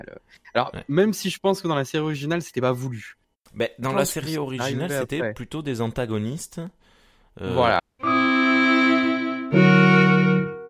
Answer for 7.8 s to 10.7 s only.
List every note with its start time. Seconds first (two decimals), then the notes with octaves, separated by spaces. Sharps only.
8.03 C4 E4 D6 D#6
9.52 D3 F#3 E4 F#4 A#4